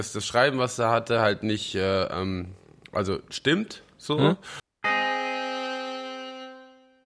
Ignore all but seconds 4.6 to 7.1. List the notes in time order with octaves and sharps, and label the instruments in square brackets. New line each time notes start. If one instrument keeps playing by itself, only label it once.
[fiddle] C4 [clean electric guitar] G#4 D#5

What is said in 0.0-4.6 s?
dass das Schreiben, was er hatte, halt nicht, äh, ähm, also stimmt so